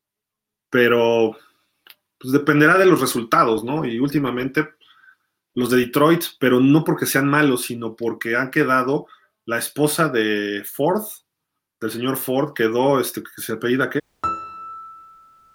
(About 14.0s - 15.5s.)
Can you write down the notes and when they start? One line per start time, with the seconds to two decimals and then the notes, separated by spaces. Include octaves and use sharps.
14.24 E6